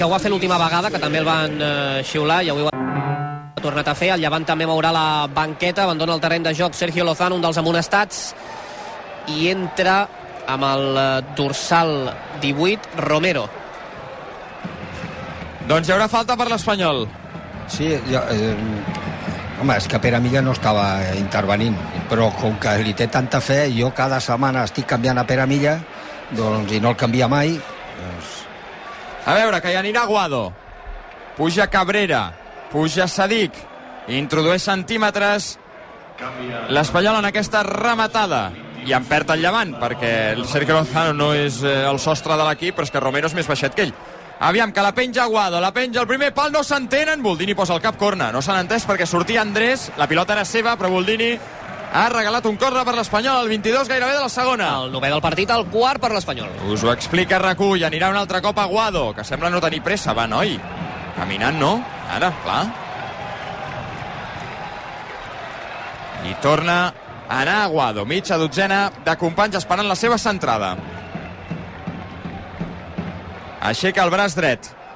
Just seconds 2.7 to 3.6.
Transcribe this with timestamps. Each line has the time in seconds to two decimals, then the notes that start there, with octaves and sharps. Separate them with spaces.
2.73 C3
2.80 F#2
2.88 D3
2.95 C#3
3.03 D3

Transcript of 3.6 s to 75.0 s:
ha tornat a fer, el Llevant també mourà la banqueta, abandona el terreny de joc Sergio Lozano, un dels amonestats. I entra amb el eh, dorsal 18 Romero. Doncs hi haurà falta per l'Espanyol. Sí, ja, eh, home, és que Pere Milla no estava intervenint però com que li té tanta fe jo cada setmana estic canviant a Pere Milla doncs, i no el canvia mai a veure, que hi anirà Guado. Puja Cabrera. Puja Sadik. Introdueix centímetres. L'Espanyol en aquesta rematada. I en perd el llevant, perquè el Sergio Lozano no és eh, el sostre de l'equip, però és que Romero és més baixet que ell. Aviam, que la penja Guado, la penja el primer pal, no s'entenen, Boldini posa el cap corna, no s'han entès perquè sortia Andrés, la pilota era seva, però Boldini ha regalat un corre per l'Espanyol, el 22 gairebé de la segona. El novè del partit, el quart per l'Espanyol. Us ho explica Recull, anirà un altre cop a Guado, que sembla no tenir pressa, va, noi. Caminant, no? Ara, clar. i torna a anar Aguado, mitja dotzena de companys esperant la seva centrada. Aixeca el braç dret.